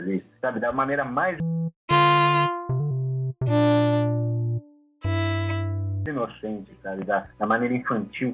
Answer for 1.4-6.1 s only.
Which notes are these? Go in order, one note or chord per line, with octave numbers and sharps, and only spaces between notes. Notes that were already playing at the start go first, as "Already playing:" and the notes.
Already playing: E3
D3 F4
C3
D3
C3
C3
A#2 D4
G2 E4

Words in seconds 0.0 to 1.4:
ali, sabe? Da maneira mais